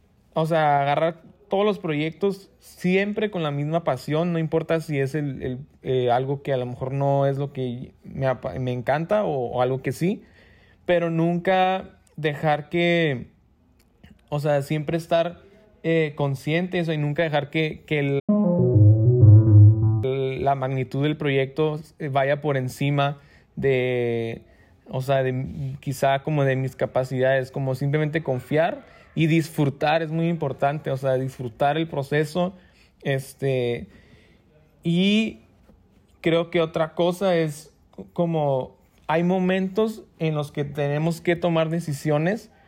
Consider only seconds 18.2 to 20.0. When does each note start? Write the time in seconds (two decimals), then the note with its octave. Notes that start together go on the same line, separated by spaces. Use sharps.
18.29 G#3
18.44 F3
18.59 B2
18.74 G#2
18.90 A2
19.05 B2
19.21 G#2
19.35 A2
19.46 A2
19.51 G#2
19.67 A2
19.82 A2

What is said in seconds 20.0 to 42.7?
la magnitud del proyecto vaya por encima de, o sea, de, quizá como de mis capacidades, como simplemente confiar y disfrutar es muy importante, o sea, disfrutar el proceso este, y creo que otra cosa es como hay momentos en los que tenemos que tomar decisiones